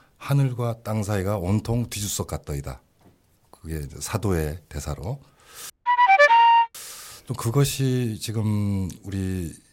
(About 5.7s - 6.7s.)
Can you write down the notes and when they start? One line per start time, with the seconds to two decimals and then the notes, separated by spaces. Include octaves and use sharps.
5.87 B5
5.97 B5
6.08 G5
6.18 D5
6.29 A#5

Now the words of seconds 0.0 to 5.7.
하늘과 땅 사이가 온통 뒤주석 같더이다. 그게 사도의 대사로.